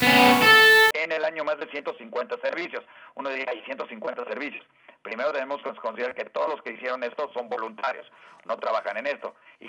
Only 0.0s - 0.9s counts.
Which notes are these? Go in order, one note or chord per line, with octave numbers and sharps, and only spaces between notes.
B3 C#4
A4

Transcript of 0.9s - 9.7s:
en el año más de 150 servicios. Uno diría, hay 150 servicios. Primero tenemos que considerar que todos los que hicieron esto son voluntarios, no trabajan en esto. Y